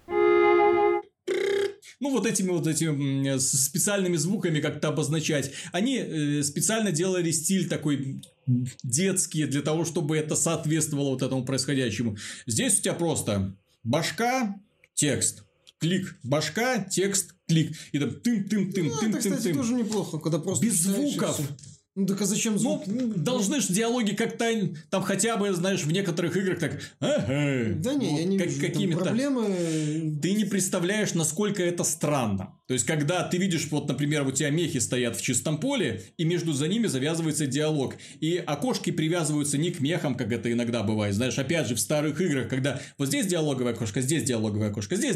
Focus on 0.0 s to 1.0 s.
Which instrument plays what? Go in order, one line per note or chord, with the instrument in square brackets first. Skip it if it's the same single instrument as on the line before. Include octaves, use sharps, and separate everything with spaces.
[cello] F4 G#4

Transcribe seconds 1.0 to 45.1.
ну, вот этими вот этими специальными звуками как-то обозначать. Они э, специально делали стиль такой детский для того, чтобы это соответствовало вот этому происходящему. Здесь у тебя просто башка, текст. Клик, башка, текст, клик. И там тым-тым-тым, ну. Это, кстати, тоже неплохо, когда просто... Без звуков. Ну так а зачем звук? Ну, ну должны же диалоги как-то там хотя бы, знаешь, в некоторых играх так. Ага, да не, вот, я не как, вижу какими-то проблемы. Ты не представляешь, насколько это странно. То есть, когда ты видишь, вот, например, у тебя мехи стоят в чистом поле, и между за ними завязывается диалог. И окошки привязываются не к мехам, как это иногда бывает. Знаешь, опять же, в старых играх, когда вот здесь диалоговая окошко, здесь диалоговая окошко, здесь